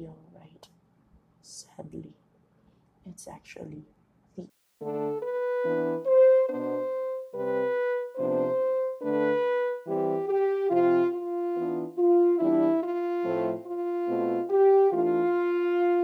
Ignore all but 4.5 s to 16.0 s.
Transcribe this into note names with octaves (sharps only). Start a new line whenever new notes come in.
D3 A3 D4 A4
B4
E3 B3 D4
C5
B2 B3 D4 C5
C3 G3 C4 B4
C3 F3 B3 D4 C5
D3 A3 D4 B4
E3 G3 C4 G4
G4
C3 F3 C4 F4
F4
E3 B3 D4
F4
E3 G3 B3 D4 E4
F4
A2 F3 A3 C4
F4
B2 A3 C4
G4
E3 A3 D4 F4